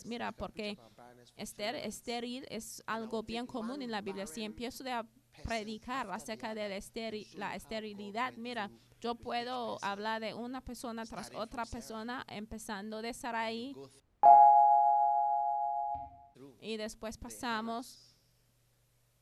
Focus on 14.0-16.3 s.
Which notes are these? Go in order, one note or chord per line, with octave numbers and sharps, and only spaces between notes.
F5 G#5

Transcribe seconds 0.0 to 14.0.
Mira, porque ester- estéril es algo bien común en la Biblia. Si empiezo person predicar acerca de la, esteri- esterilidad, mira, yo puedo hablar de una persona tras otra persona, empezando de Sarai,